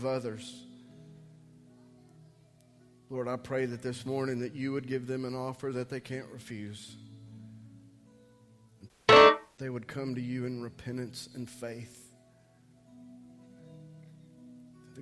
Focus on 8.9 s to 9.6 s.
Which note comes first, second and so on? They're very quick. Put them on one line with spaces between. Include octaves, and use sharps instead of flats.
A3 D4 D#4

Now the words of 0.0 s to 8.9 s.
others. Lord, I pray that this morning that you would give them an offer that they can't refuse. That